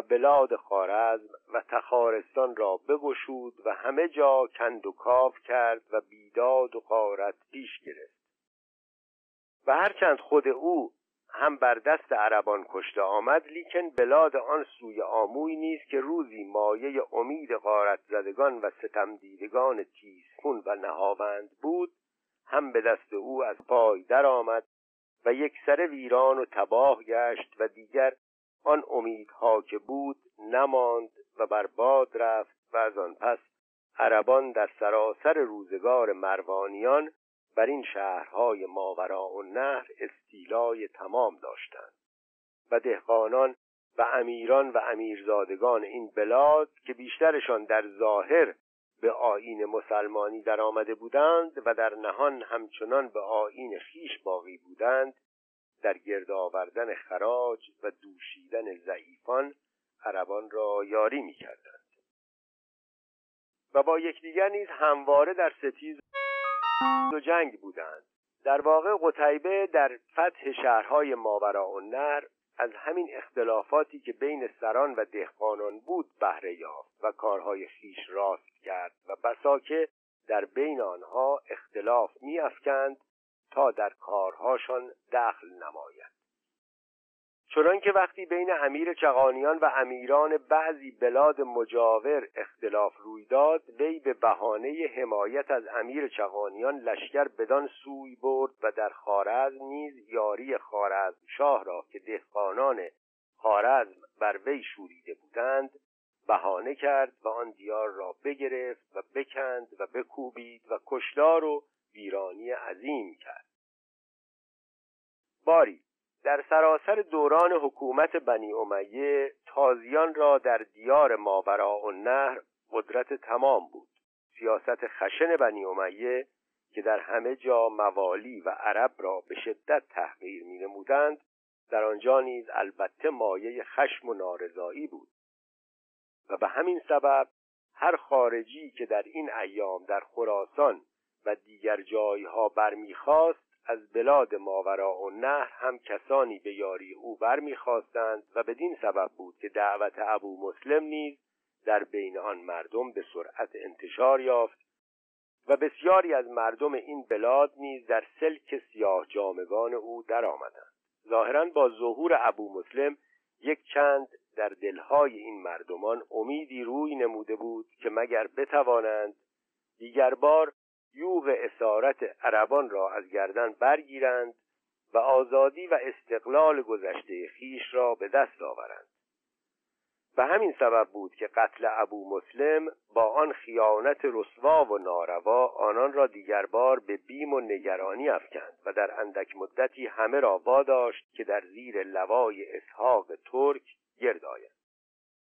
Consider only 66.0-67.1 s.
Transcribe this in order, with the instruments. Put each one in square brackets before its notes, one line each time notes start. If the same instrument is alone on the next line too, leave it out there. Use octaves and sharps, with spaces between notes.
[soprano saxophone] C#5
[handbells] D#6
[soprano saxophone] A#5 [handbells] E6
[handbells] C4 C#6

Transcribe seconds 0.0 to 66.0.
بلاد خارزم و تخارستان را بگشود و همه جا کند و کاف کرد و بیداد و قارت پیش گرفت. و هرچند خود او هم بر دست عربان کشته آمد لیکن بلاد آن سوی آموی نیست که روزی مایه امید غارت زدگان و ستم دیدگان تیزخون و نهاوند بود هم به دست او از پای درآمد و یک سر ویران و تباه گشت و دیگر آن امیدها که بود نماند و بر باد رفت و از آن پس عربان در سراسر روزگار مروانیان بر این شهرهای ماورا و نهر استیلای تمام داشتند و دهقانان و امیران و امیرزادگان این بلاد که بیشترشان در ظاهر به آیین مسلمانی در آمده بودند و در نهان همچنان به آیین خیش باقی بودند در گرد آوردن خراج و دوشیدن ضعیفان عربان را یاری می کردند. و با یکدیگر نیز همواره در ستیز